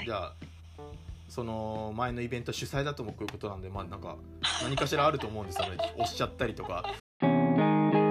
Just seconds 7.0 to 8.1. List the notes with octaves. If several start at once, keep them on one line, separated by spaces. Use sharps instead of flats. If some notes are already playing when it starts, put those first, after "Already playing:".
E2 C3 C#4
D#3 G#3 D#4 G#4
D#3 G#3 D#4 G#4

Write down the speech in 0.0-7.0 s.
じゃあその前のイベント主催だともこういうことなんでまあなんか何かしらあると思うんです。よね押しちゃったりとか。